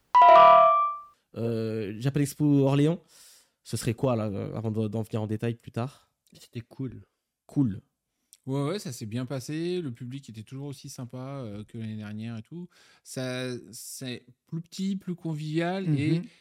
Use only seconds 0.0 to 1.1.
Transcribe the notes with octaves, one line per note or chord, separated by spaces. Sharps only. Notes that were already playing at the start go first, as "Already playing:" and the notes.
B5
F5
E5
D6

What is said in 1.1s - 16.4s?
Japan Expo Orléans, ce serait quoi là, avant d'en venir en détail plus tard? C'était cool. Cool. Ouais, ouais, ça s'est bien passé. Le public était toujours aussi sympa euh, que l'année dernière et tout. Ça, c'est plus petit, plus convivial et mhm.